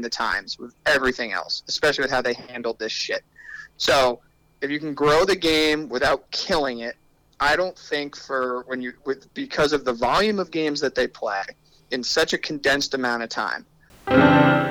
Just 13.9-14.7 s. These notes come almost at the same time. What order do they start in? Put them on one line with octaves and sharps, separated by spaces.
G4 C4 C#3 E3 D4